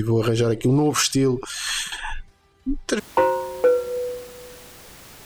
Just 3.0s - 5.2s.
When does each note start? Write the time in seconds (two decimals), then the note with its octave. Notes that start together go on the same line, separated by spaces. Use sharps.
3.17 F#4 C5 A#5
3.64 B4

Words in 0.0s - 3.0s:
vou arranjar aqui um novo estilo. Muitas